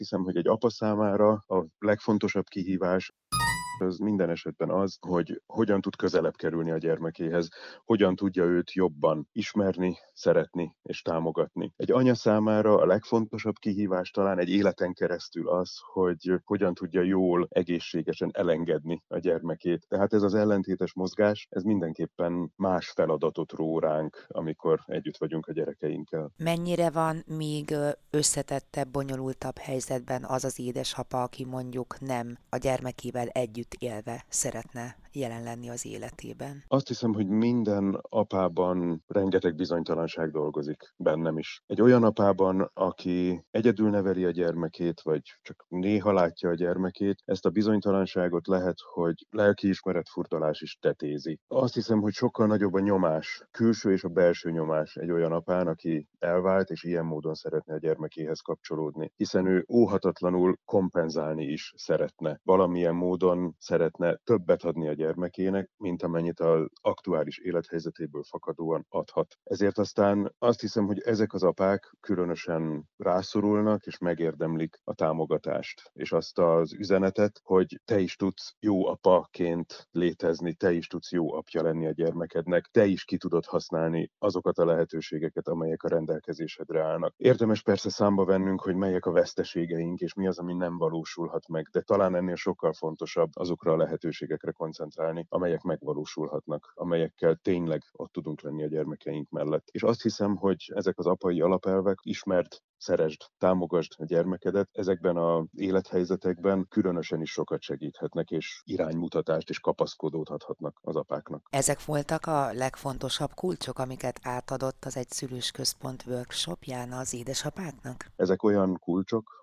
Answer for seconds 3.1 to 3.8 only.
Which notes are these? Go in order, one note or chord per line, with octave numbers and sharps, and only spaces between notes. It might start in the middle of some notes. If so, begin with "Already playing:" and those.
D#6
A#5
B5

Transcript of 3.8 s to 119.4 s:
az minden esetben az, hogy hogyan tud közelebb kerülni a gyermekéhez, hogyan tudja őt jobban ismerni, szeretni és támogatni. Egy anya számára a legfontosabb kihívás talán egy életen keresztül az, hogy hogyan tudja jól, egészségesen elengedni a gyermekét. Tehát ez az ellentétes mozgás, ez mindenképpen más feladatot ró ránk, amikor együtt vagyunk a gyerekeinkkel. Mennyire van még összetettebb, bonyolultabb helyzetben az az édesapa, aki mondjuk nem a gyermekével együtt élve szeretne jelen lenni az életében? Azt hiszem, hogy minden apában rengeteg bizonytalanság dolgozik bennem is. Egy olyan apában, aki egyedül neveli a gyermekét, vagy csak néha látja a gyermekét, ezt a bizonytalanságot lehet, hogy lelkiismeret furdalás is tetézi. Azt hiszem, hogy sokkal nagyobb a nyomás, külső és a belső nyomás egy olyan apán, aki elvált és ilyen módon szeretne a gyermekéhez kapcsolódni, hiszen ő óhatatlanul kompenzálni is szeretne. Valamilyen módon szeretne többet adni a gyermekének, mint amennyit az aktuális élethelyzetéből fakadóan adhat. Ezért aztán azt hiszem, hogy ezek az apák különösen rászorulnak és megérdemlik a támogatást, és azt az üzenetet, hogy te is tudsz jó apaként létezni, te is tudsz jó apja lenni a gyermekednek, te is ki tudod használni azokat a lehetőségeket, amelyek a rendelkezésedre állnak. Érdemes persze számba vennünk, hogy melyek a veszteségeink, és mi az, ami nem valósulhat meg, de talán ennél sokkal fontosabb azokra a lehetőségekre koncentrálni, amelyek megvalósulhatnak, amelyekkel tényleg ott tudunk lenni a gyermekeink mellett. És azt hiszem, hogy ezek az apai alapelvek ismert szeresd, támogasd a gyermekedet, ezekben az élethelyzetekben különösen is sokat segíthetnek, és iránymutatást és kapaszkodót adhatnak az apáknak. Ezek voltak a legfontosabb kulcsok, amiket átadott az Egyszülős Központ workshopján az édesapáknak? Ezek olyan kulcsok,